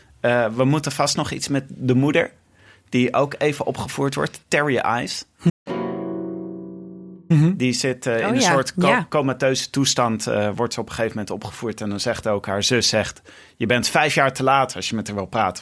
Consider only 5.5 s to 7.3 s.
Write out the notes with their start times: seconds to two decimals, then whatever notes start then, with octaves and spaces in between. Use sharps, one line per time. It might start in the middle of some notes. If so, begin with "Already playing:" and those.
5.67 F#2 C3 E3 A#3 E4 F#4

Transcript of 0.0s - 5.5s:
eh, we moeten vast nog iets met de moeder. Die ook even opgevoerd wordt. Terry Eyes.